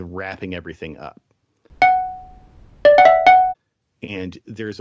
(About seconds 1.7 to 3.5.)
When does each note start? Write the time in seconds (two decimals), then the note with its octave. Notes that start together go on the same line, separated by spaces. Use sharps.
1.82 F#5
2.85 D5
2.98 F#5
3.05 E5
3.27 F#5